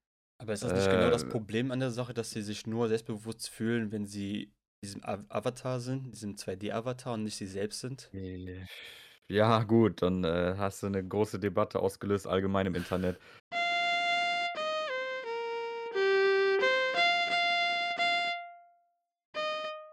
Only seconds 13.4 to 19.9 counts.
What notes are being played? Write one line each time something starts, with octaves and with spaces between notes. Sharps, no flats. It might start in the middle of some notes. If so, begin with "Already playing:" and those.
F5
D#5
C5
A#4
G4
C5
F5
F5
F5
D#5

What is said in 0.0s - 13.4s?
Aber ist das nicht äh, genau das äh, Problem an der Sache, dass sie sich nur selbstbewusst fühlen, wenn sie diesem Avatar sind, diesem 2D-Avatar und nicht sie selbst sind? Ja, gut, dann äh, hast du eine große Debatte ausgelöst allgemein im Internet.